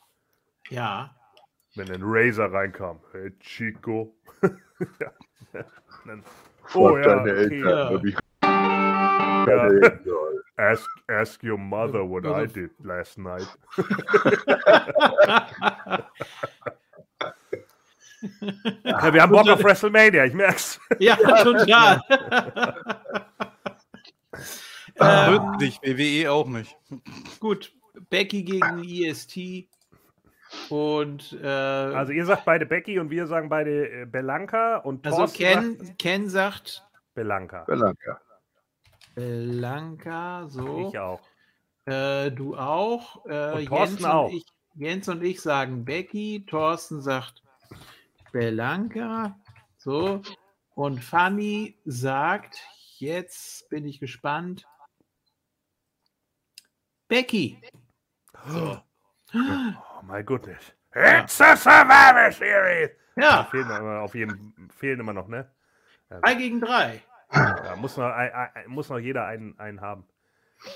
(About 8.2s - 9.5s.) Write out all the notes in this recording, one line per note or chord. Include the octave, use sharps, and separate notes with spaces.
G3 D4 G4
A#4
A4
G4
G3 D4 A4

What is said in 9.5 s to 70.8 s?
gerade reden soll. Ask, ask your mother what Ja, I did last night. Ja, wir haben Bock auf WrestleMania, ich merk's. ja, total. ähm, Wird nicht, WWE auch nicht. gut, Becky gegen EST. Und äh, Also ihr sagt beide Becky und wir sagen beide äh, Belanca und also Thorsten Ken, sagt Ken sagt Belanka. Belanka. Belanca, so. Ich auch. Äh, du auch. Äh, und Thorsten Jens auch. Und ich, Jens und ich sagen Becky. Thorsten sagt Belanka, So. Und Fanny sagt, jetzt bin ich gespannt. Becky. So. Oh my goodness. It's ja. a Survivor Series! Ja. Da fehlen, immer, auf jedem, fehlen immer noch, ne? Also. gegen drei. Da muss noch, muss noch jeder einen, einen haben.